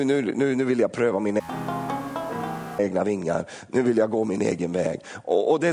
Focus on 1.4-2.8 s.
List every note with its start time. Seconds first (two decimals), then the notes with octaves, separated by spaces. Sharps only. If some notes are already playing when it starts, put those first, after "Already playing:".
Already playing: E2
1.49 C3 E3 G#3 G4
1.68 F4
1.89 A#1 C#4
2.16 E4
2.30 G#2 E3 A#3
2.43 G4